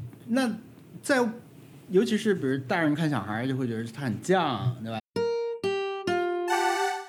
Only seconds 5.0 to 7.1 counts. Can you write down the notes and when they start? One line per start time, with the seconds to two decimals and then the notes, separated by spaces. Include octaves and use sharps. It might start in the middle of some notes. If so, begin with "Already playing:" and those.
5.16 A#4
5.64 G4
6.07 F4
6.48 G4 F#5 A5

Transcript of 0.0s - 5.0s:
那在，尤其是比如大人看小孩就会觉得他很犟，对吧？